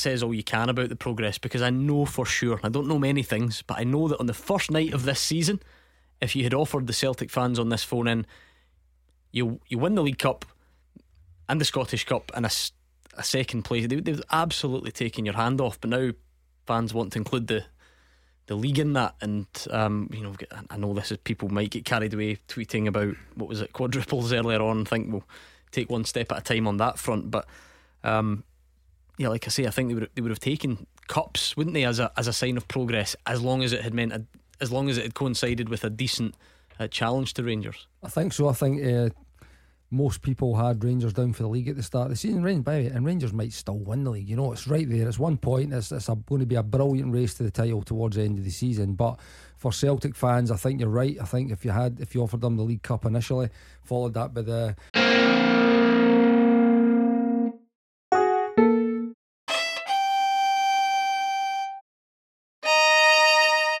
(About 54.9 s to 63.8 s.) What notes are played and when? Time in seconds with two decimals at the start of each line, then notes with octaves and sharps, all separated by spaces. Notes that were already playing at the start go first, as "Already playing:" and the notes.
54.97 A#3 C4
58.12 F#4 G#4 F#5
58.57 A#3 A4
59.48 E5
59.87 G5
62.65 D#5 A#5